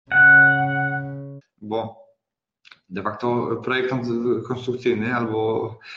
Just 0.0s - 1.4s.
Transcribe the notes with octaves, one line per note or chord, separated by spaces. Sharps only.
C#3 F#5